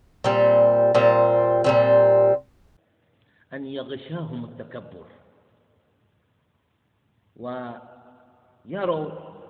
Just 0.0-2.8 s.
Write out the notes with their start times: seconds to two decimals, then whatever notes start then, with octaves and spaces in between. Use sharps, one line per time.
0.24 A#2 G3 C4
0.95 A#2 G3 C4
1.64 A#2 G3 C4